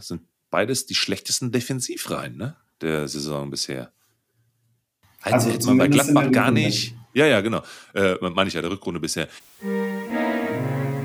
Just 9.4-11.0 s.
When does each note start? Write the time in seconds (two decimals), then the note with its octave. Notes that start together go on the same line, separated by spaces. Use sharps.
9.60 G3 A#4
10.08 A#3 B3 C#4 D#4 E4 A#4
10.53 A#2 C#3 C4